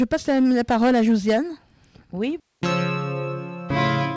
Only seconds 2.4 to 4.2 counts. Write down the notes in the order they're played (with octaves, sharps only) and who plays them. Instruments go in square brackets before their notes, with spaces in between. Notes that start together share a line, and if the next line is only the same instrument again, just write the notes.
[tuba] C#3 [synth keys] F3 C#5 E6
[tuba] A2 [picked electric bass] C#3 [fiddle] E4 F4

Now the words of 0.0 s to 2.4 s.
je passe la parole à Josiane. Oui,